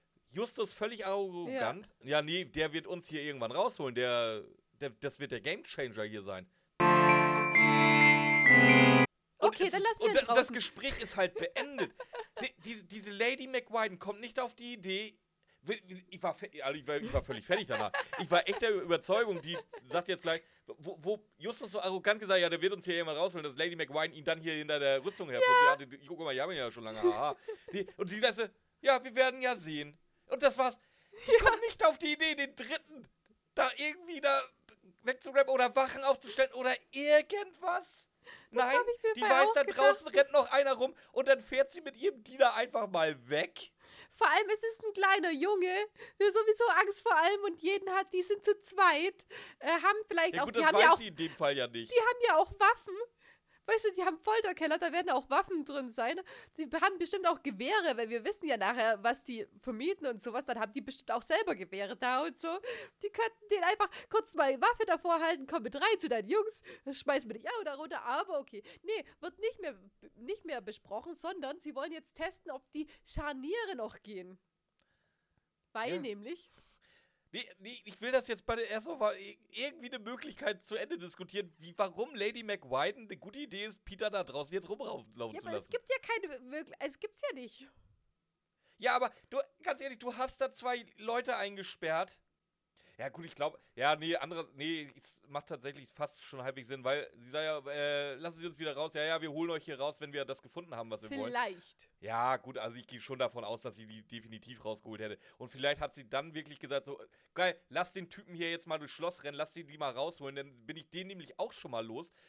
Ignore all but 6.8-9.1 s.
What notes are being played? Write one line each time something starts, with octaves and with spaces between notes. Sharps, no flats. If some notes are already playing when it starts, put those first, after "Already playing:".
Already playing: D3 F3 A3
D7
D3 A3 E4 C7
C7
C3 G#3 B3 B6
D7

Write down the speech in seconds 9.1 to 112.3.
Okay, es dann lassen wir Und da- das. Gespräch ist halt beendet. Die- diese, diese Lady McWiden kommt nicht auf die Idee. Ich war, also ich, war, ich war völlig fertig danach. Ich war echt der Überzeugung, die sagt jetzt gleich, wo, wo Justus so arrogant gesagt ja, der wird uns hier jemand rausholen, dass Lady McWine ihn dann hier hinter der Rüstung hervor. Ja. Guck mal, die haben ihn ja schon lange. Die, und sie sagte, ja, wir werden ja sehen. Und das war's. Die kommen nicht auf die Idee, den dritten da irgendwie da wegzurappen oder Wachen aufzustellen oder irgendwas. Nein, ich mir die weiß, da draußen rennt noch einer rum und dann fährt sie mit ihrem Diener einfach mal weg. Vor allem ist es ein kleiner Junge, der sowieso Angst vor allem und jeden hat. Die sind zu zweit, äh, haben vielleicht Ja auch. gut, die das haben weiß ja auch sie in dem Fall ja nicht. Die haben ja auch Waffen. Weißt du, die haben Folterkeller, da werden auch Waffen drin sein. Sie haben bestimmt auch Gewehre, weil wir wissen ja nachher, was die vermieten und sowas. Dann haben die bestimmt auch selber Gewehre da und so. Die könnten den einfach kurz mal Waffe davor halten, komm mit rein zu deinen Jungs, das schmeißen wir dich auch da runter. Aber okay, nee, wird nicht mehr, nicht mehr besprochen, sondern sie wollen jetzt testen, ob die Scharniere noch gehen. Weil Ja. nämlich, Nee, nee, ich will das jetzt bei der ersten Mal irgendwie eine Möglichkeit zu Ende diskutieren, wie, warum Lady McWiden eine gute Idee ist, Peter da draußen jetzt rumlaufen ja, zu aber es lassen. gibt ja keine Möglichkeit, es gibt's ja nicht. Ja, aber du, ganz ehrlich, du hast da zwei Leute eingesperrt. Ja, gut, ich glaube, ja, nee, andere, nee, es macht tatsächlich fast schon halbwegs Sinn, weil sie sagt ja, äh, lassen Sie uns wieder raus. Ja, ja, wir holen euch hier raus, wenn wir das gefunden haben, was wir wollen. Vielleicht. Ja, gut, also ich gehe schon davon aus, dass sie die definitiv rausgeholt hätte. Und vielleicht hat sie dann wirklich gesagt, so, geil, lass den Typen hier jetzt mal durchs Schloss rennen, lass den die mal rausholen, dann bin ich den nämlich auch schon mal los.